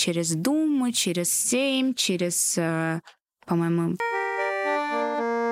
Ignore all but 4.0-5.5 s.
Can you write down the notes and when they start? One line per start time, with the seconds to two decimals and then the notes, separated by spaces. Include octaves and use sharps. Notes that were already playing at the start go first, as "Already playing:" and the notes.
Already playing: A#4
4.12 G4
4.38 D5
4.65 D4
4.91 A#3
5.17 A#3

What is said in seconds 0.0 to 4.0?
через Думу, через Сейм, через, по-моему...